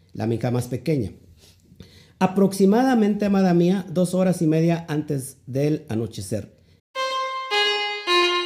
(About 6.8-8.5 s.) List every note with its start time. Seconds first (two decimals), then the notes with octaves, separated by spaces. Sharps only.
6.96 C5
7.51 G#4
8.07 F4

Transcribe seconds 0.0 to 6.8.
la minja más pequeña. Aproximadamente, amada mía, dos horas y media antes del anochecer.